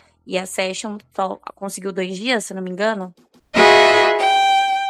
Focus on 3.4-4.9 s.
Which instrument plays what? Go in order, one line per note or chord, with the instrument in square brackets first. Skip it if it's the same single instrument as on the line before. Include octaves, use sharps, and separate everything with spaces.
[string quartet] F4 F#4 G#4 B4 D#5 E5
G5